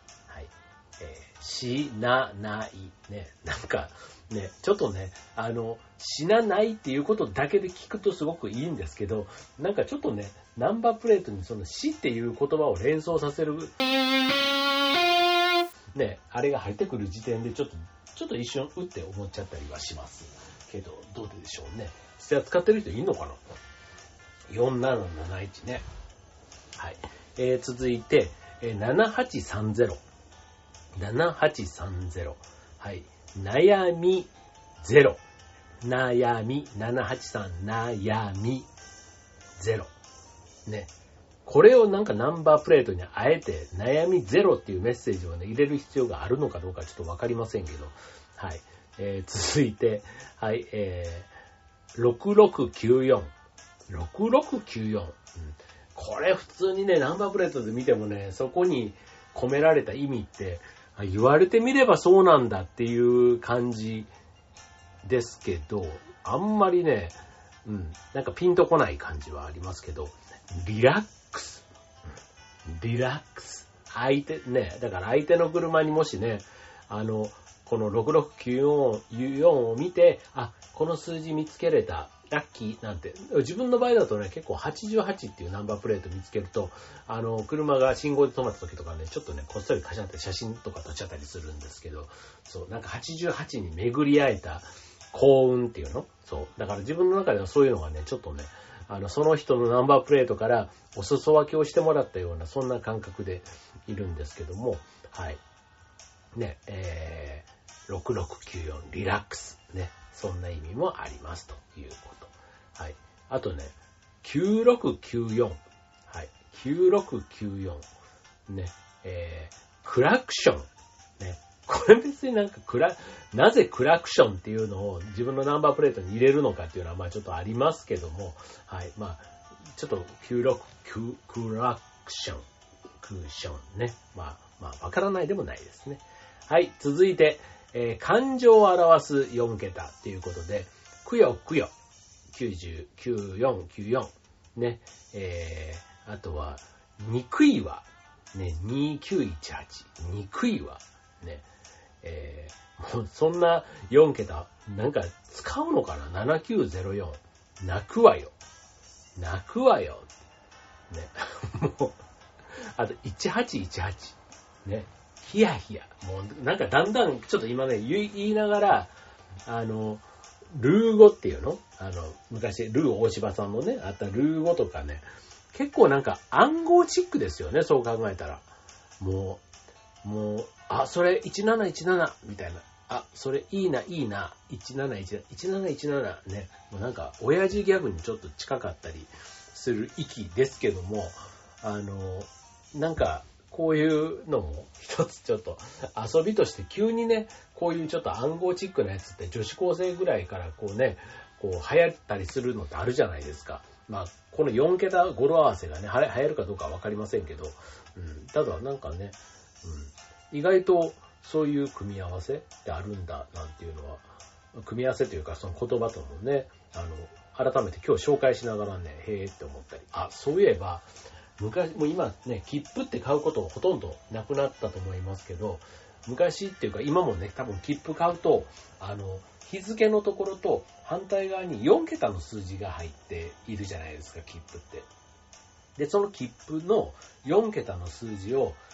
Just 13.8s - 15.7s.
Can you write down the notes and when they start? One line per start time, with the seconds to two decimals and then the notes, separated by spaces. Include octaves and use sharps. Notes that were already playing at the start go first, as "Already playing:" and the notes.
Already playing: C4
14.29 C#4
14.94 F4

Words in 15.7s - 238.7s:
ね、あれが入ってくる時点でちょっと、ちょっと一瞬うって思っちゃったりはします。けど、どうでしょうね。実際使ってる人いるのかな ?4771 ね。はい。えー、続いて、えー、7830。7830。はい。悩み0。悩み、783、悩み、0。ね。これをなんかナンバープレートにあえて悩みゼロっていうメッセージをね、入れる必要があるのかどうかちょっとわかりませんけど、はい。えー、続いて、はい、えー、6694。6694。うん、これ普通にね、ナンバープレートで見てもね、そこに込められた意味って、言われてみればそうなんだっていう感じですけど、あんまりね、うん、なんかピンとこない感じはありますけど、リラックス。リラックス。相手、ね、だから相手の車にもしね、あの、この6694を見て、あ、この数字見つけれた、ラッキーなんて、自分の場合だとね、結構88っていうナンバープレート見つけると、あの、車が信号で止まった時とかね、ちょっとね、こっそりカシャって写真とか撮っちゃったりするんですけど、そう、なんか88に巡り会えた、幸運っていうの？そう。だから自分の中ではそういうのがね、ちょっとね、あの、その人のナンバープレートからお裾分けをしてもらったような、そんな感覚でいるんですけども、はい。ね、えー、6694リラックス。ね、そんな意味もありますということ。はい。あとね、9694。はい。9694。ね、えー、クラクション。ね、これ別になんかクラ、なぜクラクションっていうのを自分のナンバープレートに入れるのかっていうのはまあちょっとありますけども、はい。まあ、ちょっと969、クラクション、クーションね。まあ、まあ、わからないでもないですね。はい。続いて、えー、感情を表す4桁っていうことで、くよくよ、90、94、94、ね。えー、あとは、憎いわ、ね、2918、憎いわ、ね。えー、もうそんな4桁、なんか使うのかな ?7904。泣くわよ。泣くわよ。ね。もう、あと1818。ね。ヒヤヒヤ。もうなんかだんだん、ちょっと今ね、言いながら、あの、ルー語っていうの？あの、昔、ルー大柴さんのね、あったルー語とかね、結構なんか暗号チックですよね、そう考えたら。もう、もう、あ、それ1717みたいな。あ、それいいな、いいな、1717、1717ね。もうなんか、親父ギャグにちょっと近かったりする域ですけども、あの、なんか、こういうのも一つちょっと遊びとして急にね、こういうちょっと暗号チックなやつって女子高生ぐらいからこうね、こう流行ったりするのってあるじゃないですか。まあ、この4桁語呂合わせがね、流行るかどうかわかりませんけど、うん、ただなんかね、うん、意外とそういう組み合わせってあるんだなんていうのは、組み合わせというかその言葉ともね、あの、改めて今日紹介しながらね、へーって思ったり、あ、そういえば、昔、もう今ね、切符って買うことほとんどなくなったと思いますけど、昔っていうか今もね、多分切符買うと、あの、日付のところと反対側に4桁の数字が入っているじゃないですか、切符って。で、その切符の 4桁の数字を